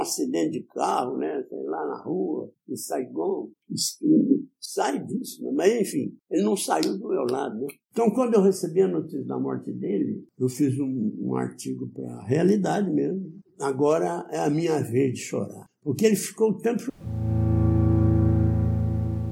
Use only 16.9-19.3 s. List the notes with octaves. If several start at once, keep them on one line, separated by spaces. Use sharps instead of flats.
E2 A2